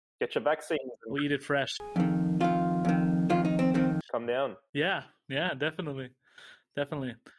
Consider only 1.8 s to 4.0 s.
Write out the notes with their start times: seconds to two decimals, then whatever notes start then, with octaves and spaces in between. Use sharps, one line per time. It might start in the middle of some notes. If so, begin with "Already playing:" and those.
Already playing: G#4
1.96 F2 D#3
2.40 F2 D#3 F4
2.85 F2 D#3
3.30 F2 D#3 F4
3.45 D#4
3.59 C4
3.74 F2 D#3 C4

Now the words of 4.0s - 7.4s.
come down. Yeah, yeah, definitely, definitely.